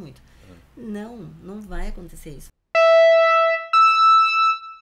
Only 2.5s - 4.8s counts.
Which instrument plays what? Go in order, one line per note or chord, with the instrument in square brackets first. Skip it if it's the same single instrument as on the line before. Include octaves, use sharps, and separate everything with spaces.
[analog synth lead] E5
E6